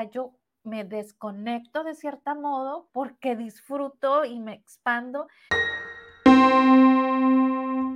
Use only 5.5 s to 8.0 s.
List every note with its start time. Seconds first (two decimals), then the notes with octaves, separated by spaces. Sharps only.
5.51 A#6
6.26 C4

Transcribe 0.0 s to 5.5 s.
yo me desconecto de cierta modo porque disfruto y me expando